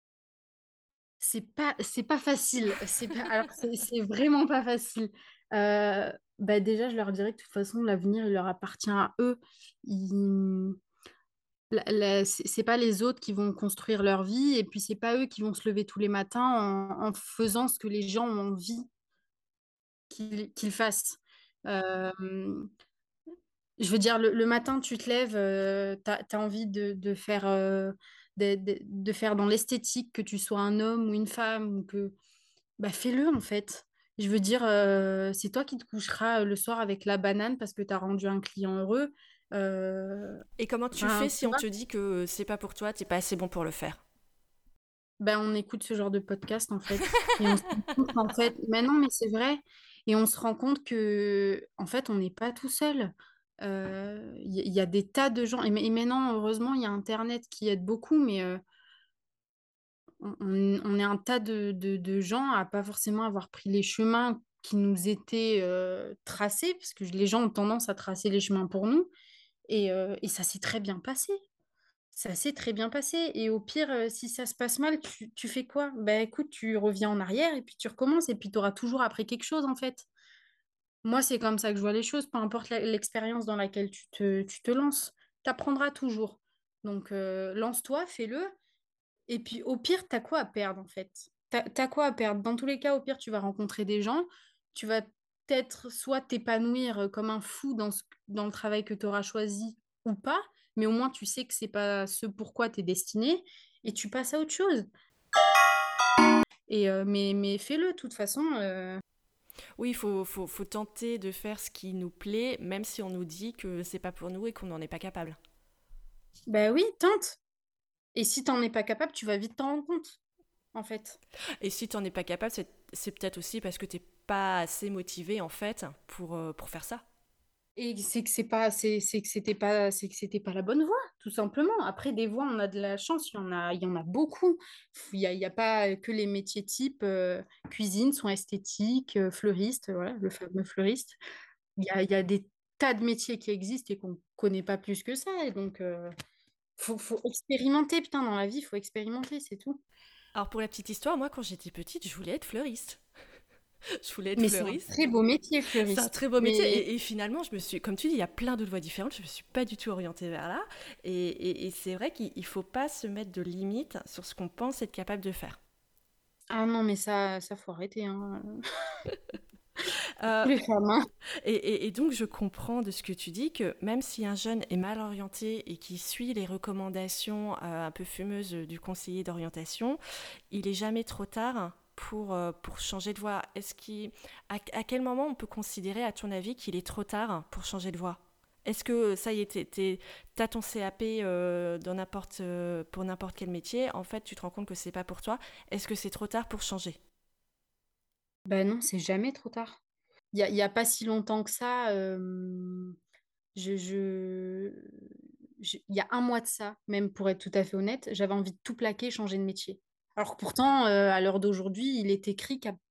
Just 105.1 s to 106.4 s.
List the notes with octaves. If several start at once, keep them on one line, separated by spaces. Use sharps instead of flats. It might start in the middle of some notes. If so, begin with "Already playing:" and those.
D#5 F5 G5 D6 E6 G#6
C#6 D#6 F6 A#6 B6 D#7
F#5 B5 D#6 F6
A#3 D#4 F#4 A#5 C6 C#7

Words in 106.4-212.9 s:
Et, euh, mais, mais fais-le, de toute façon. euh, Oui, il faut, faut, faut tenter de faire ce qui nous plaît, même si on nous dit que c'est pas pour nous et qu'on n'en est pas capable. bah oui, tente. Et si t'en es pas capable, tu vas vite t'en rendre compte, en fait. Et si t'en es pas capable, c'est c'est peut-être aussi parce que t'es pas assez motivé en fait pour, euh, pour faire ça. Et c'est que c'est pas, c'est, c'est que c'était pas, c'est que c'était pas la bonne voie, tout simplement. Après, des voies, on a de la chance, il y en a, il y en a beaucoup. Il y a, y a pas que les métiers type euh, cuisine, soins esthétiques, euh, fleuriste, voilà, le fameux fleuriste. Il y a, y a des tas de métiers qui existent et qu'on connaît pas plus que ça. Et donc, euh, faut, faut expérimenter, putain, dans la vie, il faut expérimenter, c'est tout. Alors pour la petite histoire, moi quand j'étais petite, je voulais être fleuriste. Je voulais être Mais c'est un fleuriste. très beau métier, C'est un fleuriste. très beau métier et, et finalement, je me suis, comme tu dis, il y a plein d'autres voies différentes. Je me suis pas du tout orientée vers là. Et, et- et c'est vrai qu'il il faut pas se mettre de limites sur ce qu'on pense être capable de faire. ah non, mais ça, ça faut arrêter, hein. Euh, hein. et donc, je comprends de ce que tu dis que même si un jeune est mal orienté et qui suit les recommandations euh, un peu fumeuses du conseiller d'orientation, il est jamais trop tard pour, euh, pour changer de voie. Est-ce qu'il, à, à quel moment on peut considérer, à ton avis, qu'il est trop tard pour changer de voie? Est-ce que ça y est, t'as ton CAP euh, dans euh, pour n'importe quel métier, en fait, tu te rends compte que c'est pas pour toi. Est-ce que c'est trop tard pour changer? Ben non, c'est jamais trop tard. Il y a, a pas si longtemps que ça, je, je- il y a un mois de ça, même pour être tout à fait honnête, j'avais envie de tout plaquer, changer de métier. Alors que pourtant, euh, à l'heure d'aujourd'hui, il est écrit que